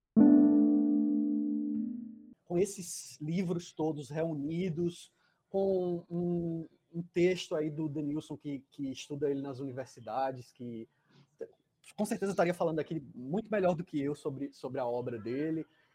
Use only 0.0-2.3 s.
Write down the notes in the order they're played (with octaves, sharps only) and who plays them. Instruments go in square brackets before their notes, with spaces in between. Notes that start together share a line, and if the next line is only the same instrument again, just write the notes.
[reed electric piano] A3 B3 D4